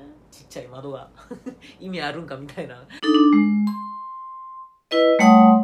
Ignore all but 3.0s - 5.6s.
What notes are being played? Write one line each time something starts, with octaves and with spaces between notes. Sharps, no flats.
D4 D#4 A4
D4
G#3
C6
E4 B4 D#5
G3 A3 C#5 F#5 C6 D#6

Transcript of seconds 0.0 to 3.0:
ちっちゃい窓が。意味あるんかみたいな。